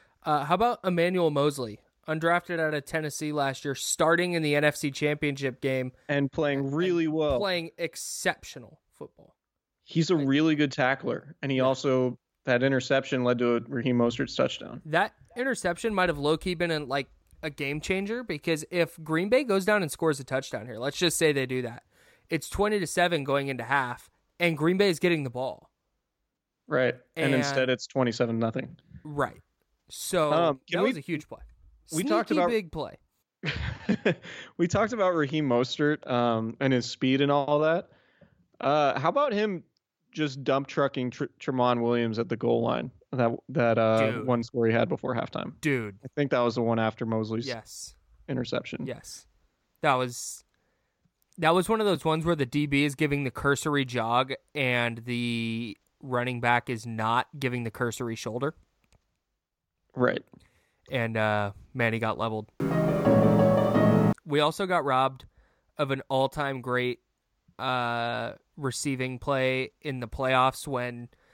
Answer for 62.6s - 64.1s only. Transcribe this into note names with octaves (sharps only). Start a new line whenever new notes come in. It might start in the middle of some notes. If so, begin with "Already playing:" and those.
Already playing: C#2 C#3 E3 G3
D#5
D5
A#1 G#2 E3 A3 C#5
D5
C#5
D5
A#1 G#2 E3 A3 D#5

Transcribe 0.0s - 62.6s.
Uh, how about Emmanuel Moseley, undrafted out of Tennessee last year, starting in the NFC Championship game and playing really well, playing exceptional football. He's a really good tackler, and he also that interception led to a Raheem Mostert's touchdown. That interception might have low key been in like a game changer because if Green Bay goes down and scores a touchdown here, let's just say they do that, it's twenty to seven going into half, and Green Bay is getting the ball. Right, and, and instead it's twenty-seven nothing. Right. So um, that we, was a huge play. We Sneaky talked about big play. we talked about Raheem Mostert um, and his speed and all that. Uh, how about him just dump trucking Tr- Tramon Williams at the goal line? That that uh, one score he had before halftime. Dude, I think that was the one after Moseley's yes interception. Yes, that was that was one of those ones where the DB is giving the cursory jog and the running back is not giving the cursory shoulder. Right. And uh, man, he got leveled.